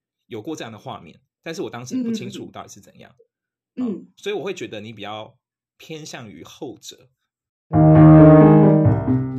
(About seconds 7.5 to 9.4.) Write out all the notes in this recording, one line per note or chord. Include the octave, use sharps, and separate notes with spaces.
D#2 D#3
D#2
D3
G#3
G3
C2
C3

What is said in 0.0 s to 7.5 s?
有过这样的画面，但是我当时不清楚到底是怎样，嗯，所以我会觉得你比较。偏向于后者，